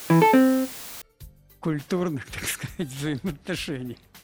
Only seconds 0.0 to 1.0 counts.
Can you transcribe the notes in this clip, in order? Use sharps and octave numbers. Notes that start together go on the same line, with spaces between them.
E3
A4
C4